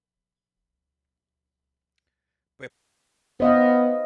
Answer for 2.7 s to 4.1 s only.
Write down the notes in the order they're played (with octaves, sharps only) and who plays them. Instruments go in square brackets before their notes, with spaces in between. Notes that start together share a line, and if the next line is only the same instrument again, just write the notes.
[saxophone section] B3 [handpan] C5 D#5 F5